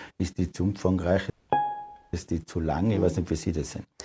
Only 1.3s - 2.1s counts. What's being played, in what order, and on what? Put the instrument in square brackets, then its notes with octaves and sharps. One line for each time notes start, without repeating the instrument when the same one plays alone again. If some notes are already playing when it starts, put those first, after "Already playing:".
[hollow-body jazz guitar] G#5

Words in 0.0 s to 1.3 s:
Ist die zu umfangreich?